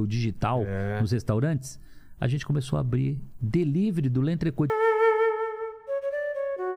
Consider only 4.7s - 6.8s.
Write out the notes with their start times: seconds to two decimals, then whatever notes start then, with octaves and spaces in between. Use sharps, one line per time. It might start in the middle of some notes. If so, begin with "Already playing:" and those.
Already playing: A4
5.88 C#5
6.02 C#5
6.12 D5
6.34 C#5
6.58 F#4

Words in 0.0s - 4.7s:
o digital É. nos restaurantes, a gente começou a abrir delivery do L'Entrecôte